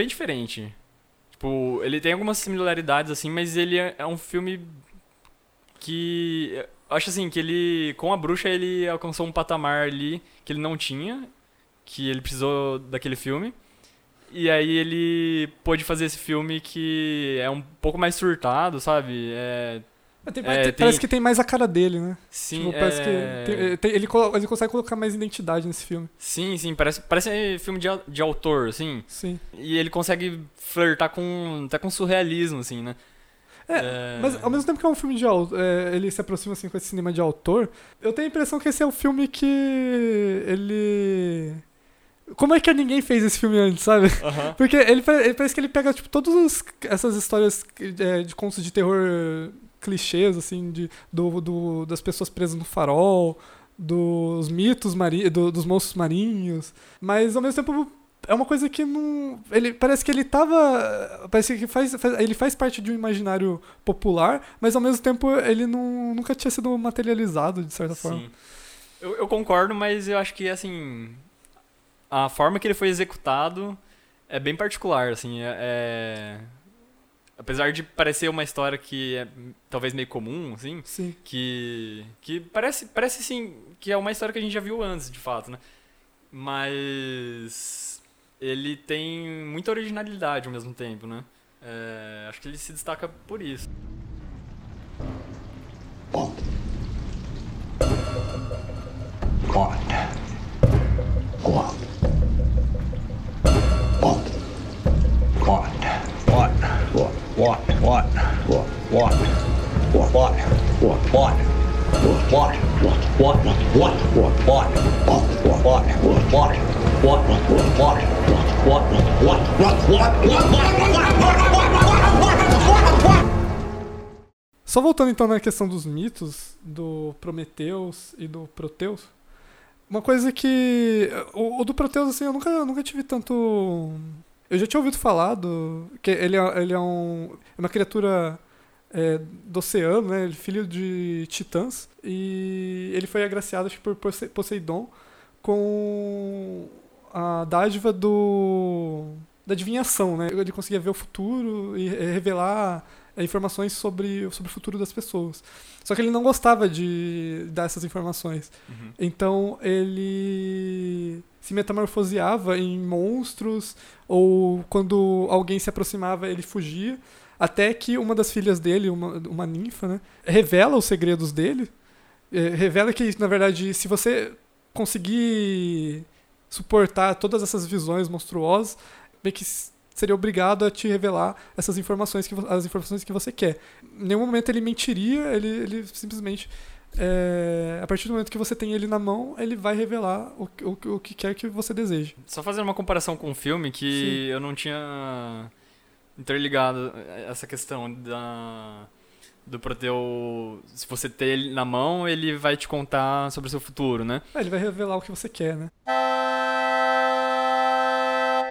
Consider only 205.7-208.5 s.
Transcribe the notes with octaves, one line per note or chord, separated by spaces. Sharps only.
C4 E5 G5 A5